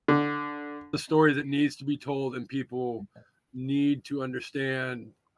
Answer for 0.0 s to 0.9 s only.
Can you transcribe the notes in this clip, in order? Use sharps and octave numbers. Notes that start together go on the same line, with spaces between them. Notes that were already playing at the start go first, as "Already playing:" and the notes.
D3